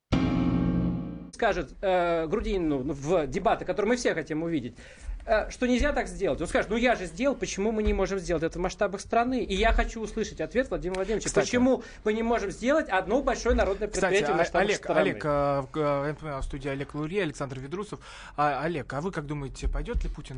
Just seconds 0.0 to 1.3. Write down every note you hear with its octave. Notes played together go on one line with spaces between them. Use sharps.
E1 A#1 D#3 C4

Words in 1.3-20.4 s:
скажет э, Грудинину ну, в дебаты, которые мы все хотим увидеть, э, что нельзя так сделать, он скажет, ну я же сделал, почему мы не можем сделать это в масштабах страны? И я хочу услышать ответ Владимира Владимировича, Кстати. почему мы не можем сделать одно большое народное Кстати, предприятие в а- масштабах Олег, страны? Олег, в- а, я понимаю, в студии Олег Лурье, Александр Ведрусов. А, Олег, а вы как думаете, пойдет ли Путин